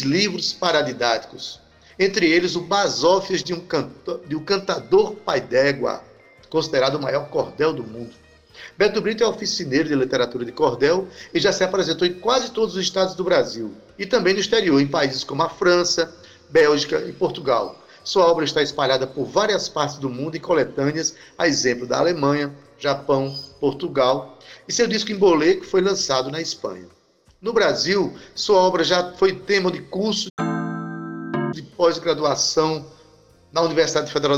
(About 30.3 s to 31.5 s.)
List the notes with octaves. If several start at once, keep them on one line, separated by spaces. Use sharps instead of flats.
E3 A3 C4 E4 E6 G6
D3 A3 C4 F4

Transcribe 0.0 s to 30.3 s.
livros paradidáticos, entre eles o Basófias de um, cantor, de um Cantador Pai d'Égua, considerado o maior cordel do mundo. Beto Brito é oficineiro de literatura de cordel e já se apresentou em quase todos os estados do Brasil e também no exterior, em países como a França, Bélgica e Portugal. Sua obra está espalhada por várias partes do mundo e coletâneas, a exemplo da Alemanha, Japão, Portugal, e seu disco Emboleco foi lançado na Espanha. No Brasil, sua obra já foi tema de curso